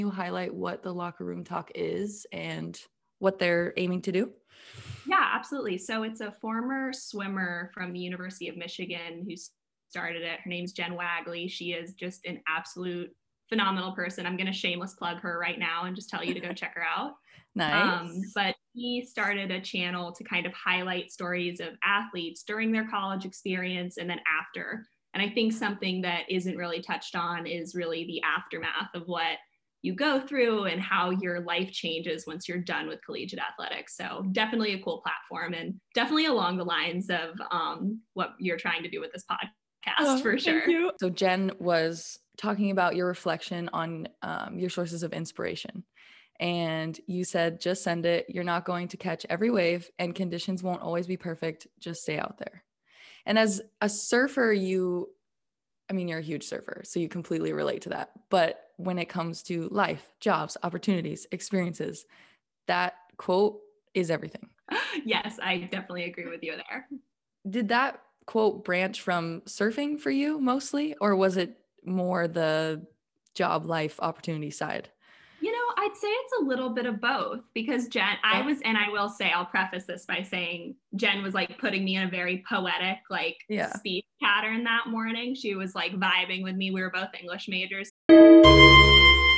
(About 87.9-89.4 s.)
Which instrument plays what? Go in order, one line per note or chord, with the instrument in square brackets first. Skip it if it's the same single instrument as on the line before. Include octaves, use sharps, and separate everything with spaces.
[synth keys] E4 A4 D#5
[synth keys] C#2 [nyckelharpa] C6